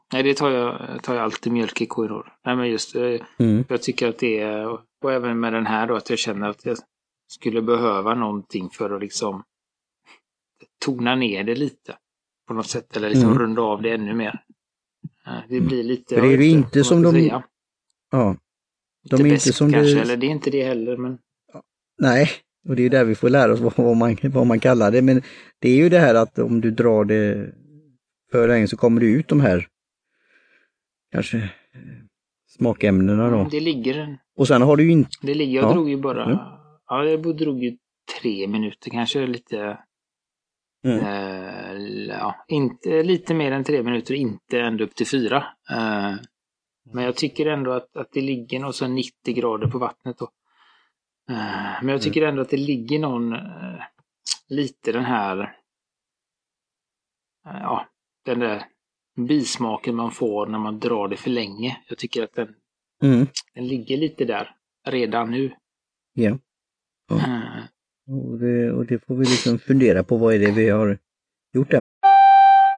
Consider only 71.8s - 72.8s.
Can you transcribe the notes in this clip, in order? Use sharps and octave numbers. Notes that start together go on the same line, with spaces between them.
G5